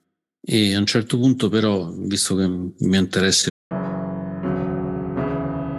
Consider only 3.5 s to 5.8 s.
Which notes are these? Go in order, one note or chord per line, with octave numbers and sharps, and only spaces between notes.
F#1 F#2 E3
E1 D2 C#3 F#3
E1 D2 C#3 E3